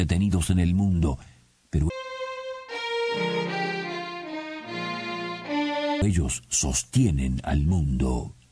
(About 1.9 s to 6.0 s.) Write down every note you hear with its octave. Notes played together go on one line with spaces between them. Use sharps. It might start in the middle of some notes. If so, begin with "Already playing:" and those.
Already playing: C5
A#4
D3 F3 G#3
G4
F4
D#4
A#2 F3 G#3 F4
D4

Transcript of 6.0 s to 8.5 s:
ellos sostienen al mundo.